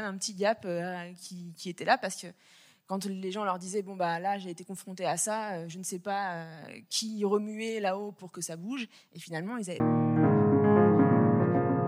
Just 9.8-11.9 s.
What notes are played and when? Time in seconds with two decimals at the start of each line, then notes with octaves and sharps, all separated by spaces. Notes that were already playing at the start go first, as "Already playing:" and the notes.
Already playing: A#2 D#3
10.16 D#3
10.23 G#2 C#3
10.52 G#2 C#3
10.64 G#3
10.76 F3
10.88 D#3
10.99 C#3
11.11 A#2
11.39 F3 A#3
11.54 C#3 F3
11.69 C#3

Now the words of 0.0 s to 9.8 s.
un petit gap euh, qui, qui, était là parce que quand les gens leur disaient bon bah là j'ai été confronté à ça, euh, je ne sais pas euh, qui remuer là-haut pour que ça bouge, et finalement ils n'avaient